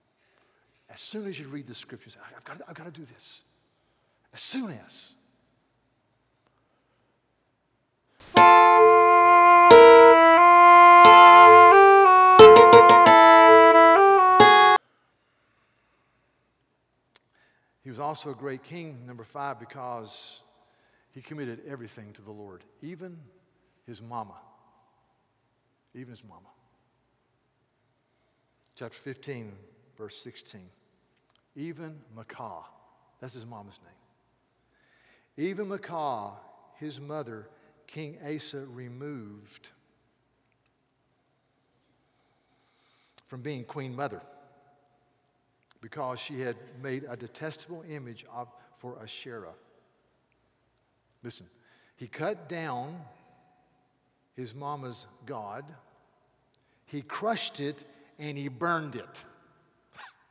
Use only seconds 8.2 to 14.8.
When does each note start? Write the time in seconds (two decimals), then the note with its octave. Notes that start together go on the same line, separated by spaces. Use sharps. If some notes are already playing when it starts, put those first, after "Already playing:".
8.36 F4 A4
9.71 E4 A#4
10.38 F4
11.05 A4
11.71 G4
12.05 F#4
12.39 F4 A4
12.56 A#4
12.73 A#4
12.89 A#4
13.06 E4 A4
13.73 E4
13.96 G4
14.18 F#4
14.40 G#4